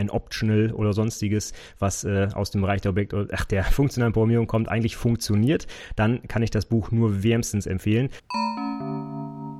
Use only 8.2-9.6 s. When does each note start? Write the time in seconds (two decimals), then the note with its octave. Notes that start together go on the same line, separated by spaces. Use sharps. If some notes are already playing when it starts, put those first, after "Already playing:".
8.30 B5
8.34 A3 A#5
8.57 C#4
8.80 D3